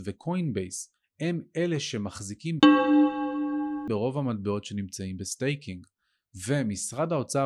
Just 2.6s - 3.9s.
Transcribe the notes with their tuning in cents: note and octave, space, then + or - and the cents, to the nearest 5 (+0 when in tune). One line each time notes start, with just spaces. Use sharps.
D4 +20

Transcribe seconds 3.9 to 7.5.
ברוב המטבעות שנמצאים ב staking, ומשרד האוצר